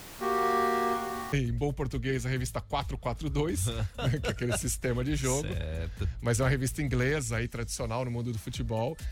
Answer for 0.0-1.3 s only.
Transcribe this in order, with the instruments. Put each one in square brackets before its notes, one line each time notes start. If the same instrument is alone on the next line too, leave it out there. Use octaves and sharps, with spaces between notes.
[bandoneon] A#3 F#4 G4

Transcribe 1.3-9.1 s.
Em bom português, a revista 442, né? que é aquele sistema de jogo. Certo. Mas é uma revista inglesa aí, tradicional no mundo do futebol.